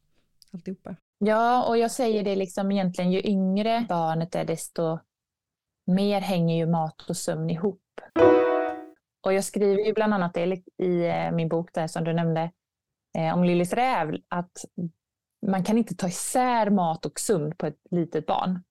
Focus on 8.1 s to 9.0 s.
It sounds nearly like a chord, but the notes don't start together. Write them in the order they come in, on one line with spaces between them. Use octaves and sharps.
E4 B4 F#4 D#4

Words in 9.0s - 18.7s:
Och jag skriver ju bland annat det i eh, min bok där som du nämnde eh, om Lillis räv, att man kan inte ta isär mat och sömn på ett litet barn.